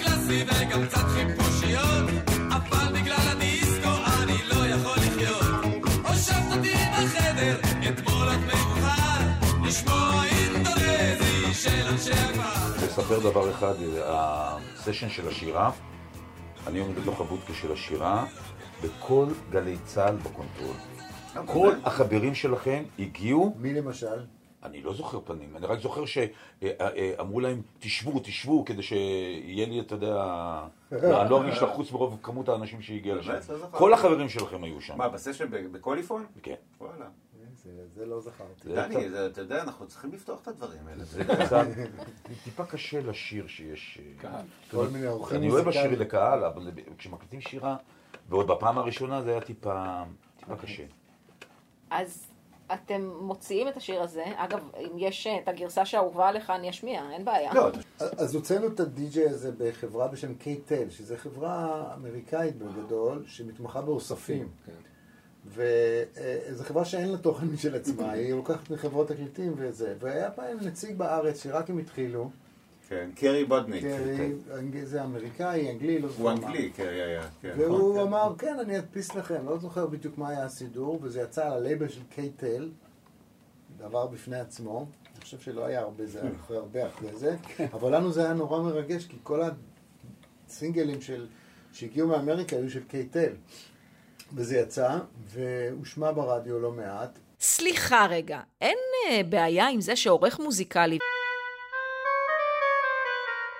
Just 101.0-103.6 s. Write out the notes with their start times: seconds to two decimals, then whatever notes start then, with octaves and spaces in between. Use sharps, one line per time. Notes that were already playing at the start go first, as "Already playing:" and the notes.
Already playing: B4
101.73 C5
102.05 C#5
102.28 D#5
102.39 D5
102.61 C#5
102.83 C5
103.05 B4
103.27 A#4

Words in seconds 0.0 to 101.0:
קלאסי וגם קצת חיפושיות אבל בגלל הדיסקו אני לא יכול לחיות הושבת אותי בחדר, אתמול עד מאוחר לשמוע לספר דבר אחד, הסשן של השירה, אני עומד בתוך הבודקה של השירה, וכל גלי צה"ל ב control. כל החברים שלכם הגיעו, מי למשל? אני לא זוכר פנים, אני רק זוכר שאמרו להם, תשבו, תשבו, כדי שיהיה לי, אתה יודע, אני לא ארגיש לחוץ ברוב כמות האנשים שהגיע לשם. לא. כל החברים שלכם היו שם. מה, בסשן בקוליפון? כן. וואלה. זה, לא זכרתי. דני, אתה יודע, אנחנו צריכים לפתוח את הדברים האלה. זה טיפה קשה לשיר שיש... אה. כל מיני אורחים אני אוהב. לשיר לקהל, אבל כשמקליטים שירה, ועוד בפעם הראשונה זה היה טיפה, טיפה קשה. אז אתם מוציאים את השיר הזה. אגב, אם יש אה, את הגרסה שהאהובה עליך, אני אשמיע, אין בעיה. לא, אז הוצאנו את הדי-ג'יי הזה בחברה בשם קייטל, שזו חברה אמריקאית בגדול, שמתמחה באוספים. כן. וזו חברה שאין לה תוכן משל עצמה, היא לוקחת מחברות תקליטים וזה. והיה פעם נציג בארץ שרק הם התחילו, כן, קרי בודניק. קרי, אנג- זה אמריקאי, אנגלי, לא זוכר הוא. אנגלי, קרי היה. כן, והוא נכון, אמר, כן, אני אדפיס לכם, לא זוכר בדיוק מה היה הסידור, וזה יצא על הלייבל של קייטל, דבר בפני עצמו. אני חושב שלא היה הרבה זה, אחרי הרבה אחרי זה, אבל לנו זה היה נורא מרגש, כי כל הסינגלים של, שהגיעו מאמריקה היו של קייטל. וזה יצא, והושמע ברדיו לא מעט. סליחה רגע, אין אה, בעיה עם זה שעורך מוזיקלי